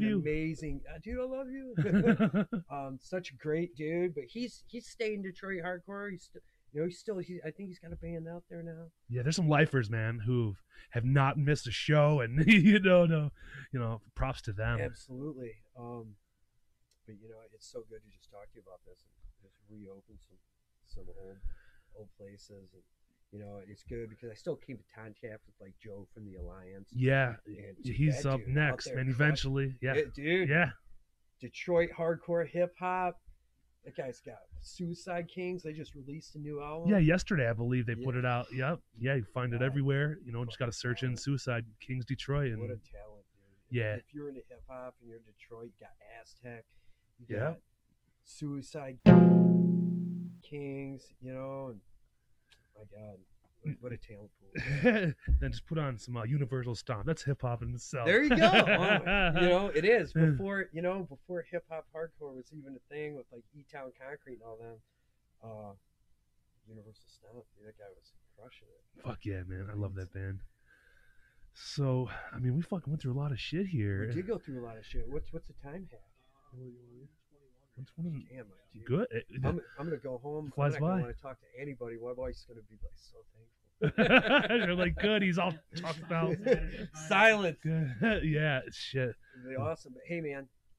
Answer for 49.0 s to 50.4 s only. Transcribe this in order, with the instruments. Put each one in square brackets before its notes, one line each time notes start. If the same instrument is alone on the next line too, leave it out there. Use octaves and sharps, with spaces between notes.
[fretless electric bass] B2 F3 G#3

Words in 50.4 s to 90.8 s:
Kings, you know, and my God, what- what a talent pool. then just put on some uh, Universal Stomp. That's hip hop in itself. There you go. Oh, you know, it is before you know before hip hop hardcore was even a thing with like E Town Concrete and all them. Uh, Universal Stomp, dude, that guy was crushing it. Fuck yeah, man. I love that band. So, I mean, we fucking went through a lot of shit here. We did go through a lot of shit. What's what's the time hack? Which one? Damn, my dude. Good. It- I'm, I'm gonna go home. Flies I'm not gonna by. want to talk to anybody. My wife's gonna be like so thankful. You're like, good. He's all talked about. Silence. Good. yeah, shit. It'd be awesome. But hey, man,